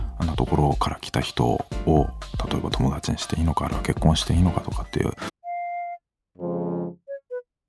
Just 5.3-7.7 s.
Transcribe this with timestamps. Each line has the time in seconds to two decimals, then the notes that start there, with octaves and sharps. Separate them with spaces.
5.44 F5
6.38 F2 C#3 F3 G#3
7.08 C#5
7.31 B4